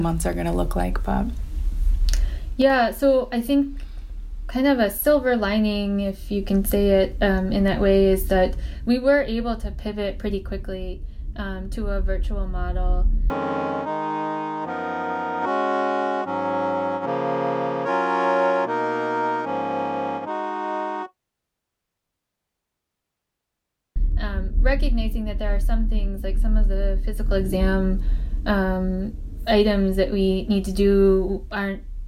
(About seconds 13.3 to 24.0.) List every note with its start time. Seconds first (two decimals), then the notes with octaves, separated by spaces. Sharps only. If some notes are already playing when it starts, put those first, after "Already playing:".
Already playing: F2 D#3 G#3 C#4
13.84 D#3 G#3 D#4
14.64 F#2 F3 B3 D#4 A#4
15.44 G#3 C#4 F#4
16.25 G#2 F#3 C#4
17.05 C#3 F3 A#3
17.84 F#3 C#4 F4 A#4 C#5
18.64 B2 A#3 D#4 A#4
19.44 G#2 F3 A#3 C#4
20.25 G#3 D#4 F#4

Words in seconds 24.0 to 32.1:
um, recognizing that there are some things like some of the physical exam um, items that we need to do aren't